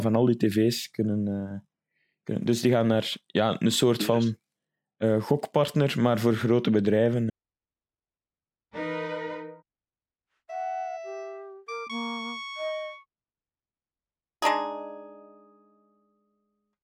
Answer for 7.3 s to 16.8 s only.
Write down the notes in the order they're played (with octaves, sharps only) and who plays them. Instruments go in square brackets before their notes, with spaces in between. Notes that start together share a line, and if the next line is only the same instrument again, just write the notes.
[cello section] E3 D#4 A#4 B4
[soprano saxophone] E5 [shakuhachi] F#5
[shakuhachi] G4
[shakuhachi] A#4 [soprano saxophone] D6
[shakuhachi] A#3 [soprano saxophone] C#6
[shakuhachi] D#5
[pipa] G#3 D4 D#4 G#4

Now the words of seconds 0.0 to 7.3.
van al die tv's kunnen, eh, kunnen. dus die gaan naar ja, een soort van eh, gokpartner, maar voor grote bedrijven.